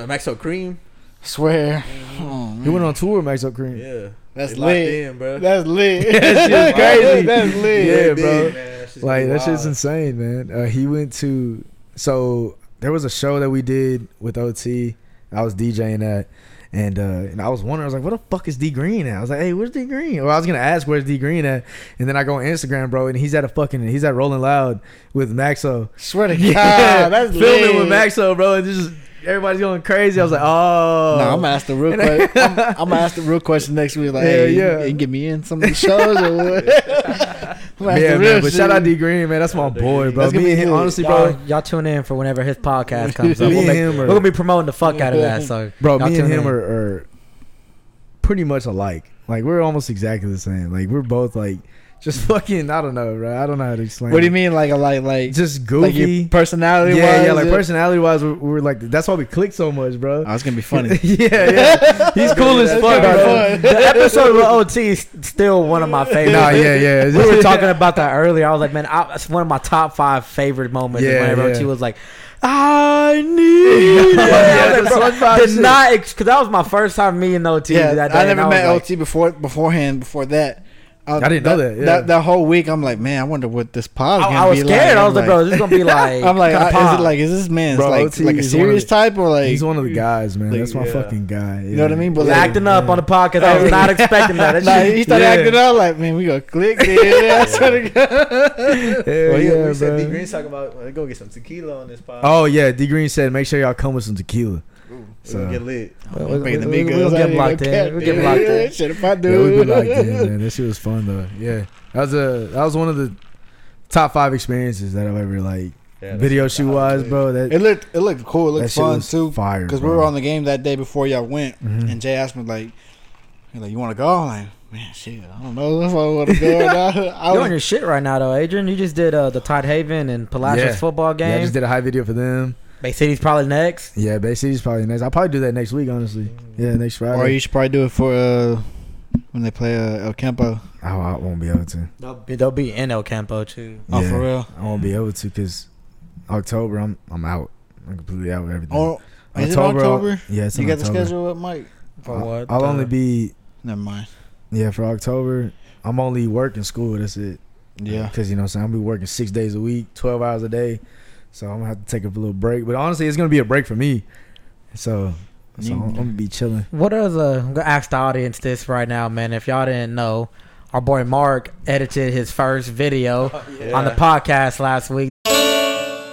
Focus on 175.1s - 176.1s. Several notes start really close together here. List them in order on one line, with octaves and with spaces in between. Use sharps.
A3 C#4 D4